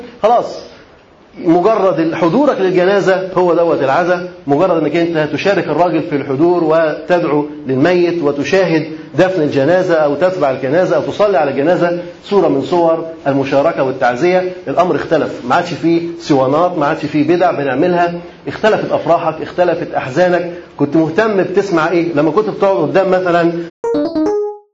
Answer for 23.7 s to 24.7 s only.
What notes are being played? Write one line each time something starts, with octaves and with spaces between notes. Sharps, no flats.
A#4
D4
E4
D#4
G#4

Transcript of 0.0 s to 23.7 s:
خلاص. مجرد حضورك للجنازة هو دوت العزاء مجرد إنك أنت تشارك الراجل في الحضور وتدعو للميت وتشاهد دفن الجنازة أو تتبع الجنازة أو تصلي على الجنازة صورة من صور المشاركة والتعزية. الأمر اختلف ما عادش فيه سوانات ما عادش فيه بدع بنعملها. اختلفت أفراحك اختلفت أحزانك. كنت مهتم بتسمع إيه؟ لما كنت بتقعد قدام مثلا